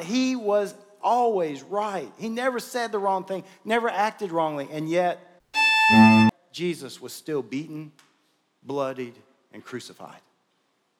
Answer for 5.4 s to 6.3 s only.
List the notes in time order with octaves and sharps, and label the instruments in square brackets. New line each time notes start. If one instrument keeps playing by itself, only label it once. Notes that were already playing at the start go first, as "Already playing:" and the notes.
[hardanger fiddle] A5
[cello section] A2